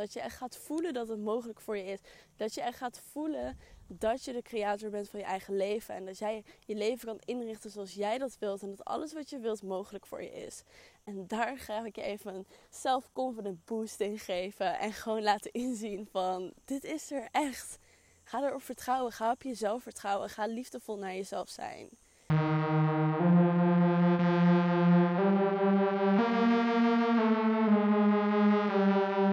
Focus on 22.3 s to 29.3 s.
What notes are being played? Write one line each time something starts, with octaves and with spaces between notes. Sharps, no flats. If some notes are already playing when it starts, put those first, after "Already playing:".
Already playing: D#3
F3
F3
G3
A#3
A3
G#3
G3